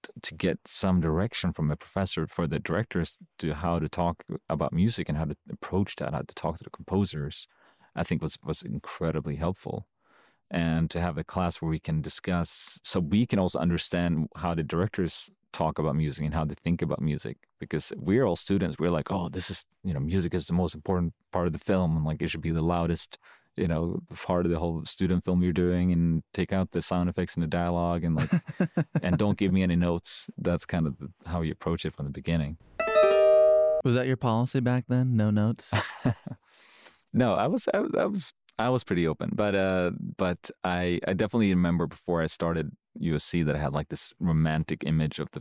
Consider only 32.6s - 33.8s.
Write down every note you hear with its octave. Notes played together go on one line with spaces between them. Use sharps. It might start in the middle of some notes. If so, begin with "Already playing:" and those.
E5
A4
D#5
G4
A#4